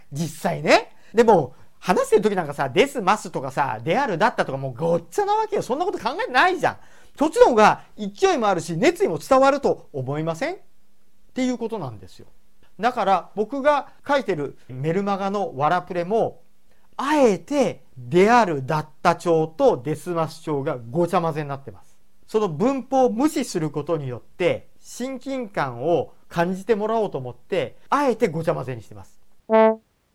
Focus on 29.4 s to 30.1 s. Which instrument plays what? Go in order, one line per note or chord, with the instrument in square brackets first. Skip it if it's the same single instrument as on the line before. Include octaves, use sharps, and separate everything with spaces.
[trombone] A3